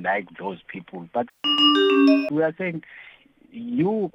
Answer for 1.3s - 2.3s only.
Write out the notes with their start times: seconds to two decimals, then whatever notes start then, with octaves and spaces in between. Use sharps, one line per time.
1.44 D4
1.58 D4
1.75 G4
1.90 C#4
2.07 D#5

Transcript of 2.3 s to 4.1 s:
we are saying, you